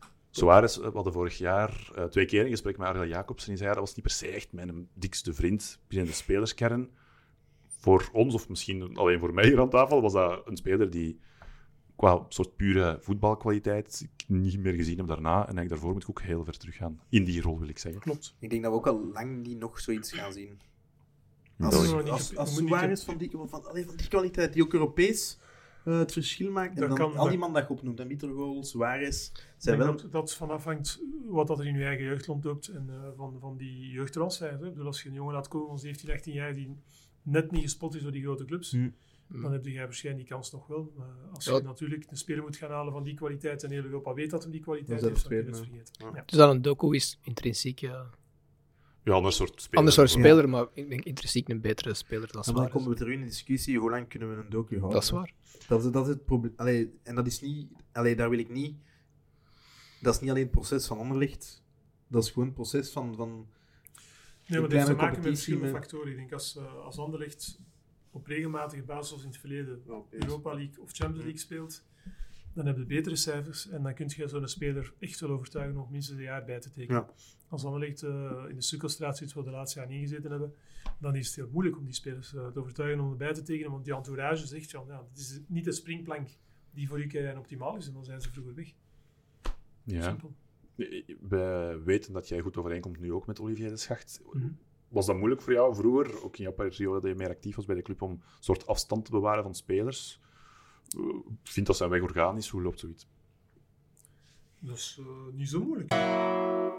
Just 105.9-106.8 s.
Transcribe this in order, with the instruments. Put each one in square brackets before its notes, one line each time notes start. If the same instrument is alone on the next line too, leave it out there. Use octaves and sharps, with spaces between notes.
[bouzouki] F#3 A#3 E4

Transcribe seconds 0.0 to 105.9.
Suarez, eh, we hadden vorig jaar eh, twee keer een gesprek met Ariel Jacobsen. Die zei, dat was niet per se echt mijn dikste vriend binnen de spelerskern. Voor ons, of misschien alleen voor mij hier aan tafel, was dat een speler die qua soort pure voetbalkwaliteit ik niet meer gezien heb daarna. En eigenlijk daarvoor moet ik ook heel ver teruggaan. In die rol, wil ik zeggen. Klopt. Ik denk dat we ook al lang niet nog zoiets gaan zien. Als, niet Suarez van die, van, allee, van die kwaliteit, die ook Europees eh, het verschil maakt. En Dat dan kan- al die man dat je opnoemt, en Mitrogool, Suarez, zijn wel... dat dat van afhangt wat dat er in je eigen jeugd rondloopt en eh, van, van die jeugdtransfers. hè. Ik bedoel, als je een jongen laat komen van 17, 18 jaar die net niet gespot is door die grote clubs, Hmm. Dan heb je waarschijnlijk die kans nog wel. Maar als Ja. je natuurlijk een speler moet gaan halen van die kwaliteit en heel Europa weet dat hem die kwaliteit Dan heeft, dan kun je het vergeten. Ja. Dus dan een doku is intrinsiek ja, Ja, ander soort speler. ander soort Ja. speler, maar ik denk intrinsiek een betere speler dan En dan Suarez. komen we terug in de discussie, hoe lang kunnen we een docu houden? Dat is waar. Dat is, dat is het probleem. En dat is niet... Allee, daar wil ik niet... Dat is niet alleen het proces van Anderlecht. Dat is gewoon het proces van... van Nee, maar het heeft te maken met verschillende met- factoren. Ik denk als, eh, als Anderlecht op regelmatige basis, zoals in het verleden. Europa League of Champions League speelt, dan heb je betere cijfers en dan kun je zo'n speler echt wel overtuigen om minstens een jaar bij te tekenen. Ja. Als Anderlecht eh, in de sukkelstraat zit, wat we de laatste jaar ingezeten hebben, dan is het heel moeilijk om die spelers eh, te overtuigen om erbij te tekenen, want die entourage zegt, ja, ja, het is niet de springplank die voor u en optimaal is en dan zijn ze vroeger weg. Ja. Simpel. We weten dat jij goed overeenkomt nu ook met Olivier de Schacht. Mhm. Was dat moeilijk voor jou vroeger, ook in jouw periode dat je meer actief was bij de club, om een soort afstand te bewaren van spelers? Uh, Vindt dat zijn weg organisch? Hoe loopt zoiets? Dat is eh, niet zo moeilijk.